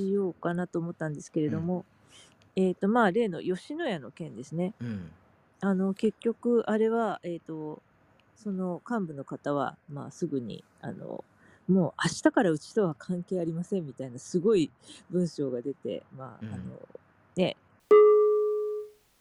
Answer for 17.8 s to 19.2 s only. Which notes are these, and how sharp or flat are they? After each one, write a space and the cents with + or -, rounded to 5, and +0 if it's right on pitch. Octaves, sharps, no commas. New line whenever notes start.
G#4 +25 D6 +0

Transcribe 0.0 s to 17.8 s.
ようかなと思ったんですけれうん、ども、えっと、まあ、例の吉野家の件ですね。うん、あの、結局、あれは、えっと、その幹部の方は、まあ、すぐに、あの、もう明日からうちとは関係ありませんみたいなすごい文章が出て、まあ、あの、うん、ね、